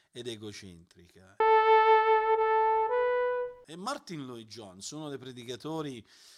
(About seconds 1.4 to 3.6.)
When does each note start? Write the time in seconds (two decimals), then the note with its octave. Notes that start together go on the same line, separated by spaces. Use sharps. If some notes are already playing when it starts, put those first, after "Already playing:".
Already playing: A4
2.36 A4
2.89 B4